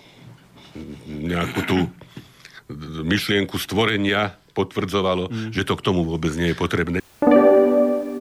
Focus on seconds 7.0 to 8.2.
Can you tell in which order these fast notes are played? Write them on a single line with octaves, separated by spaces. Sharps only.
D4 B3 D5 G4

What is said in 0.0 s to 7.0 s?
nejakú tú myšlienku stvorenia potvrdzovalo, mm. že to k tomu vôbec nie je potrebné.